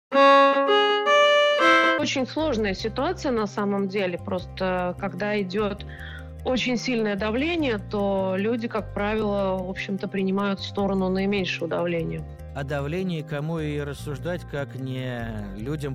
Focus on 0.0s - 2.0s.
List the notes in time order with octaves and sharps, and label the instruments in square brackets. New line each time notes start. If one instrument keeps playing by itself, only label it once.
[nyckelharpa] C#4
G#4
D5
E4 C5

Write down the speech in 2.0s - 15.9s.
очень сложная ситуация на самом деле. Просто когда идет очень сильное давление, то люди, как правило, в общем-то, принимают сторону наименьшего давления. О давлении кому и рассуждать, как не людям,